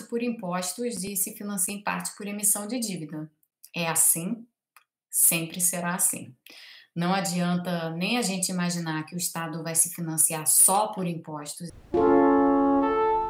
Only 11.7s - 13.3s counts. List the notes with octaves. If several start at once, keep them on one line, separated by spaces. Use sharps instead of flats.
C#4 F4 A4
A4